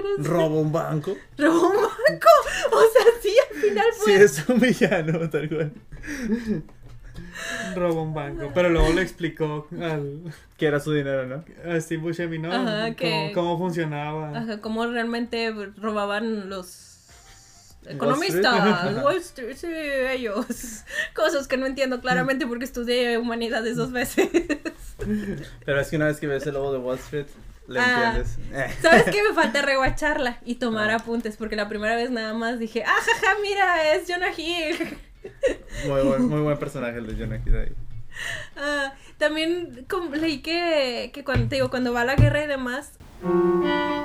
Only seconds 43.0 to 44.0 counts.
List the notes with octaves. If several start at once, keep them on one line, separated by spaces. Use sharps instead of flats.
F3 F#3
D4 B5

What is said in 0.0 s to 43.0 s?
Roba un banco. ¿Robó un banco? O sea, sí, al final Sí, fue. es un villano, tal cual. Robó un banco. Pero luego le explicó al, Que era su dinero, ¿no? a Steve Buscemi, ¿no? Ajá, cómo, que- cómo funcionaba. Ajá, cómo realmente robaban los economistas. Wall Street, sí, ellos. Cosas que no entiendo claramente porque estudié humanidades dos veces. Pero es que una vez que ves el lobo de Wall Street, le Ah. entiendes. ¿Sabes qué? Me falta reguacharla y tomar Ah. apuntes porque la primera vez nada más dije, ah, jaja, mira, es Jonah Hill. Muy buen, muy buen personaje el de Jonah Hill ahí. Ah, también leí que, que cuando te digo, cuando va a la guerra y demás,